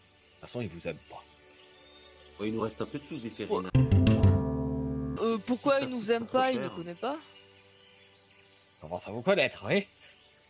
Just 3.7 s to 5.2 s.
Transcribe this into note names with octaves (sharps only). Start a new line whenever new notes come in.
D2 C3
G2
C3
A2
D2
G2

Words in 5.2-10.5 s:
Euh, Si- si pourquoi il nous aime pas Il ne connaît pas? Il commence à vous connaître, oui